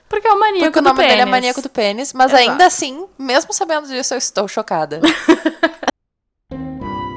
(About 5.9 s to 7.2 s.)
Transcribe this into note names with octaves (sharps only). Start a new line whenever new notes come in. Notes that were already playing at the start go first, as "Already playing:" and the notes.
D#2 C4
C2 G2 A#2 B5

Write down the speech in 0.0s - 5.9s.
Porque é o maníaco Porque o do nome dele é. Maníaco do Pênis. Mas Exato. ainda assim, mesmo sabendo disso, eu estou chocada.